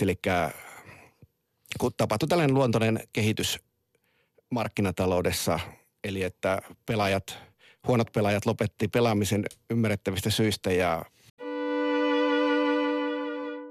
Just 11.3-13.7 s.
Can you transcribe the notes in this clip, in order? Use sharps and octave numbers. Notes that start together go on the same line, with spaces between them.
D4 B4